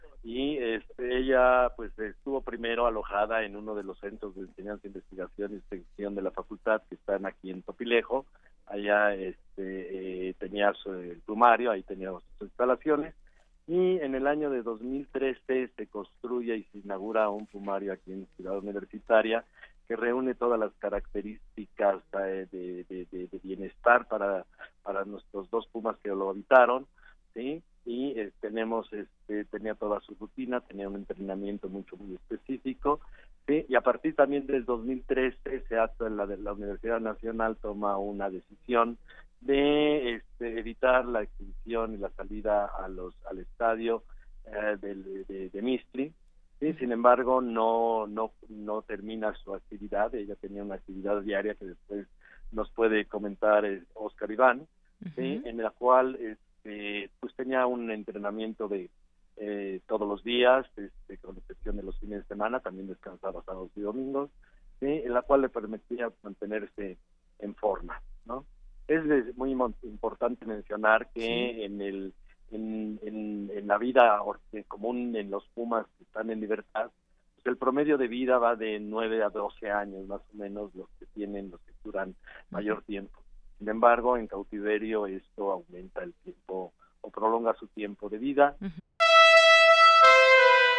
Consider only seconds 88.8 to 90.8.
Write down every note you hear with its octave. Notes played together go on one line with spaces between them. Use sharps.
E5
E5
E5
C5
B4